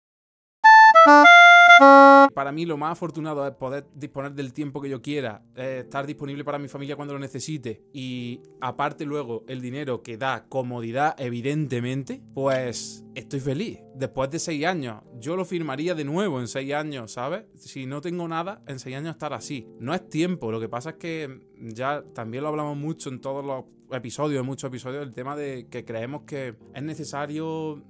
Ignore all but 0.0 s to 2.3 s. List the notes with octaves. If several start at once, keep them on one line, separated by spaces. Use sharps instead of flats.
A5
E5
D4
F5
F5
C#4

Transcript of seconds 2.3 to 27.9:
para mí lo más afortunado es poder disponer del tiempo que yo quiera, estar disponible para mi familia cuando lo necesite y aparte luego el dinero que da comodidad evidentemente, pues estoy feliz. Después de seis años, yo lo firmaría de nuevo en seis años, ¿sabes? Si no tengo nada, en seis años estar así. No es tiempo, lo que pasa es que ya también lo hablamos mucho en todos los episodios, en muchos episodios, el tema de que creemos que es necesario...